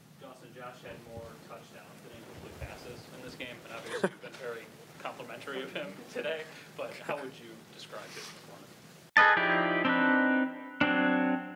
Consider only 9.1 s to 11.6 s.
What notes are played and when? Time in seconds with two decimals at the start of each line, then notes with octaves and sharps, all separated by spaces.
9.17 G#4 A4 B4 D#5 A5
9.37 F3 D#4 E4 G4 D5
9.85 C4 D4 D#4 B4
10.81 F#3 C4 D4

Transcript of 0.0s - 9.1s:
Dawson, Josh had more touchdowns than incomplete passes in this game, and obviously you've been very complimentary of him today, but how would you describe his